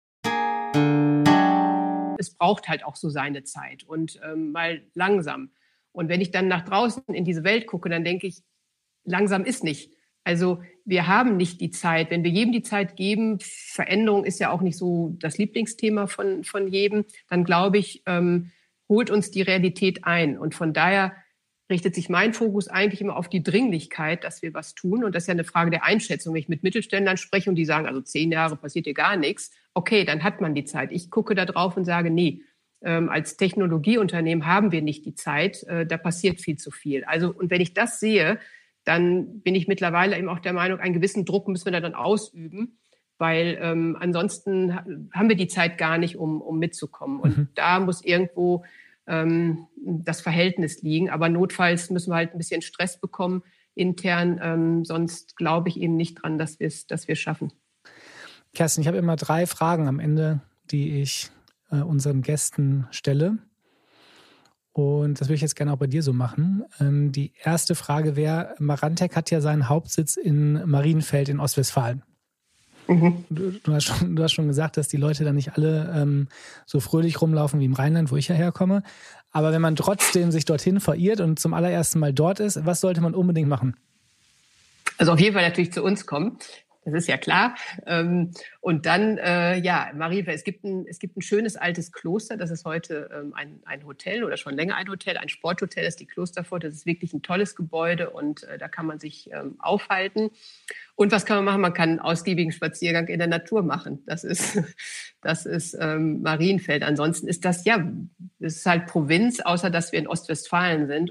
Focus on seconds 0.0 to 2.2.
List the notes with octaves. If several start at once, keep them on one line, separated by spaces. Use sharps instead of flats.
A#3 G#4
D3 F4
F#3 G#3 D4 G4 C#5 E5